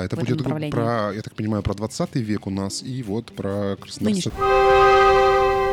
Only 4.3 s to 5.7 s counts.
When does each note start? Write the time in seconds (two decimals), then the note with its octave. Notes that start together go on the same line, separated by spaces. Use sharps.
4.41 G4 C5 D#6